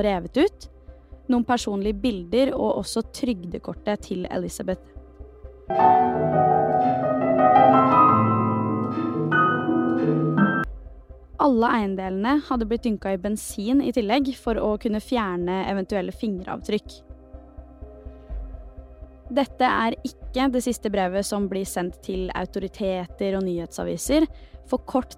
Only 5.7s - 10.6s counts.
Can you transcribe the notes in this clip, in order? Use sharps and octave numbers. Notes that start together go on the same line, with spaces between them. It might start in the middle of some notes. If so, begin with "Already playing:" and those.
Already playing: F#3 E5 G5
B3 F#5 A5
E2
D#3 E5
F#3 D#5 F#5
B3 E5 G5
C4 D#5 F#5
C3 E5
C3 D#5
F#3 E5
C4 D#5 F#5
C3 E5 G5
C4 C6 E6
D#4 B5 D#6
A2 C6 E6
F#3
C4
D#4
B3
E4
D#3
F#3 D#6 F#6
B3
E4
C4
D#3
D#3
G3 E6 G6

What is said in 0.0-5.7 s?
revet ut, noen personlige bilder og også trygdekortet til Elizabeth.